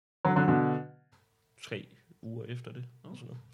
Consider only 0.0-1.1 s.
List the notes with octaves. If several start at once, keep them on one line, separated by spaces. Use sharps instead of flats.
D3 F#3
D3 F#3
B2 D3